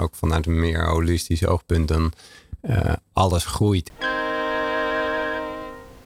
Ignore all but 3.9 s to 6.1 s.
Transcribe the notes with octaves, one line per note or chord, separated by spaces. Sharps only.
C4 D#4 A#4 G6 G#6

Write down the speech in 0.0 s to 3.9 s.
ook vanuit een meer holistisch oogpunt, dan eh, alles groeit